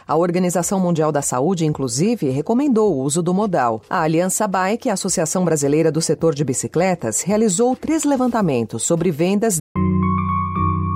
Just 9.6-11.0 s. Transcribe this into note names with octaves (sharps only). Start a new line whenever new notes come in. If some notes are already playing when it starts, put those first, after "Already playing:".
F#2 D#3 F#3 C6
C#6
D6
C#6
F#2 D#3 F#3 D6